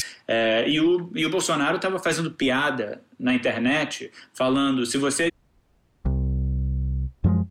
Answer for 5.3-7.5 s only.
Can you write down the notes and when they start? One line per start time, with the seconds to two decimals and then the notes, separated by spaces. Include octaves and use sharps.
6.06 C2
7.24 F#2 F3 G3 G#3